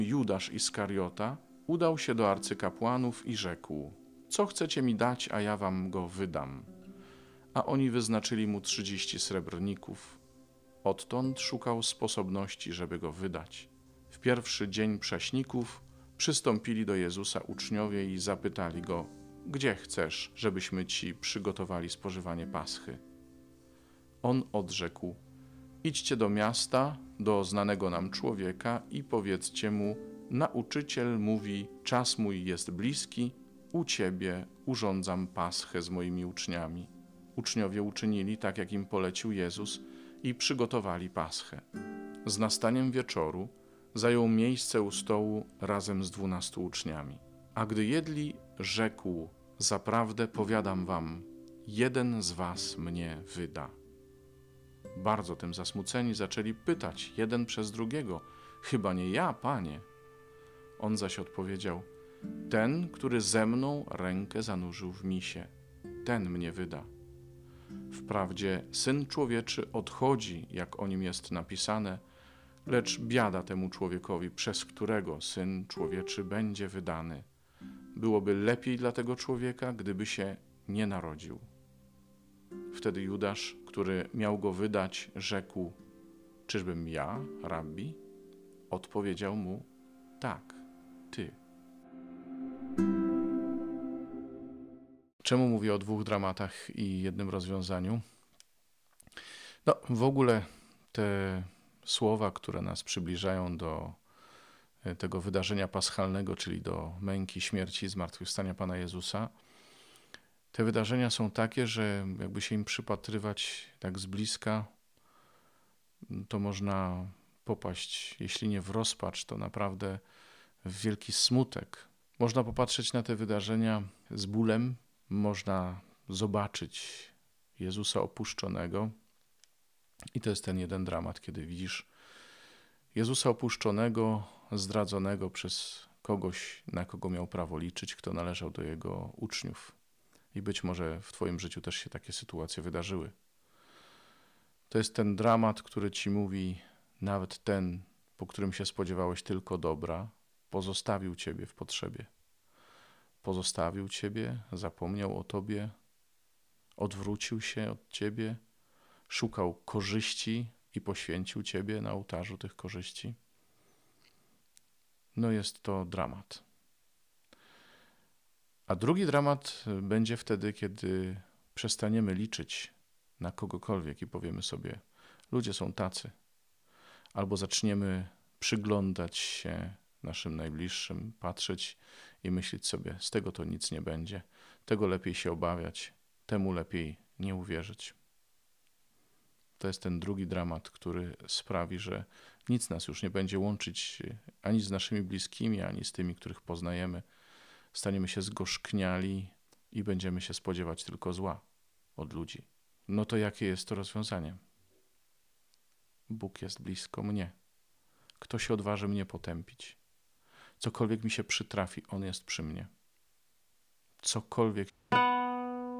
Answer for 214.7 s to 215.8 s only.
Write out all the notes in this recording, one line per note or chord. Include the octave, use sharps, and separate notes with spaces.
B3 F#5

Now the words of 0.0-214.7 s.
Judasz Iskariota udał się do arcykapłanów i rzekł: Co chcecie mi dać, a ja wam go wydam? A oni wyznaczyli mu trzydzieści srebrników. Odtąd szukał sposobności, żeby go wydać. W pierwszy dzień prześników przystąpili do Jezusa uczniowie i zapytali go: Gdzie chcesz, żebyśmy ci przygotowali spożywanie paschy? On odrzekł: Idźcie do miasta, do znanego nam człowieka i powiedzcie mu: Nauczyciel mówi: Czas mój jest bliski, u ciebie urządzam paschę z moimi uczniami. Uczniowie uczynili tak, jak im polecił Jezus i przygotowali paschę. Z nastaniem wieczoru zajął miejsce u stołu razem z dwunastu uczniami. A gdy jedli, rzekł: Zaprawdę powiadam wam, jeden z was mnie wyda. Bardzo tym zasmuceni zaczęli pytać jeden przez drugiego: Chyba nie ja, panie. On zaś odpowiedział: Ten, który ze mną rękę zanurzył w misie, ten mnie wyda. Wprawdzie syn człowieczy odchodzi, jak o nim jest napisane, lecz biada temu człowiekowi, przez którego syn człowieczy będzie wydany. Byłoby lepiej dla tego człowieka, gdyby się nie narodził. Wtedy Judasz, który miał go wydać, rzekł: Czyżbym ja, rabbi? Odpowiedział mu: Tak, ty. Czemu mówię o dwóch dramatach i jednym rozwiązaniu? No, w ogóle te słowa, które nas przybliżają do e, tego wydarzenia paschalnego, czyli do męki, śmierci i zmartwychwstania Pana Jezusa, te wydarzenia są takie, że jakby się im przypatrywać tak z bliska, to można popaść, jeśli nie w rozpacz, to naprawdę w wielki smutek. Można popatrzeć na te wydarzenia z bólem, można zobaczyć Jezusa opuszczonego. I to jest ten jeden dramat, kiedy widzisz Jezusa opuszczonego, zdradzonego przez kogoś, na kogo miał prawo liczyć, kto należał do jego uczniów. I być może w Twoim życiu też się takie sytuacje wydarzyły. To jest ten dramat, który ci mówi, nawet ten, po którym się spodziewałeś tylko dobra, pozostawił Ciebie w potrzebie. Pozostawił Ciebie, zapomniał o Tobie, odwrócił się od Ciebie, szukał korzyści i poświęcił Ciebie na ołtarzu tych korzyści. No jest to dramat. A drugi dramat będzie wtedy, kiedy przestaniemy liczyć na kogokolwiek i powiemy sobie: ludzie są tacy. Albo zaczniemy przyglądać się naszym najbliższym, patrzeć i myśleć sobie: z tego to nic nie będzie, tego lepiej się obawiać, temu lepiej nie uwierzyć. To jest ten drugi dramat, który sprawi, że nic nas już nie będzie łączyć ani z naszymi bliskimi, ani z tymi, których poznajemy. Staniemy się zgorzkniali i będziemy się spodziewać tylko zła od ludzi. No to jakie jest to rozwiązanie? Bóg jest blisko mnie. Kto się odważy mnie potępić? Cokolwiek mi się przytrafi, On jest przy mnie. Cokolwiek